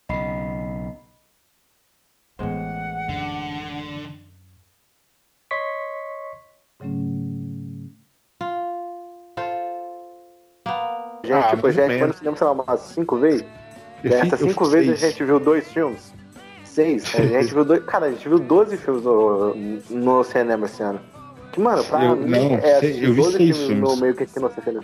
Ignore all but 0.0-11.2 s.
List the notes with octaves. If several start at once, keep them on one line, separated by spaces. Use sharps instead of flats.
B1 C#3 D#5 B5 C7
A1 G#3 B3 E4 C5 F#5
F#2 D3
C#5 D#5 C6 C#6 B6
G#2 C#3 F#3 A3 C#4
F4
F4 A4 C5
A#3 B3